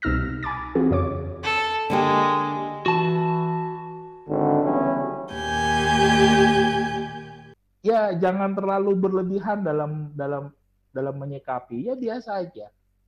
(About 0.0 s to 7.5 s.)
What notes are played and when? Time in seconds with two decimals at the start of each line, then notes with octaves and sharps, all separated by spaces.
0.02 C2 B2 D#4 E6 F6 A#6
0.43 G#5 B5 D6 A6
0.75 E3 C4 F4 F#4 G#4
0.91 F2 C#3 C#5 D6
1.43 A4
1.90 D3 G#3 A#3 G4
2.86 E3 F#4 A5
4.29 G#1 D3
4.63 C#3 E3 F#3 G3 B3 C#4
5.33 D#2 A#2 G4 G#5 G6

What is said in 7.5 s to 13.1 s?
ya jangan terlalu berlebihan dalam dalam dalam menyikapi. Ya biasa aja.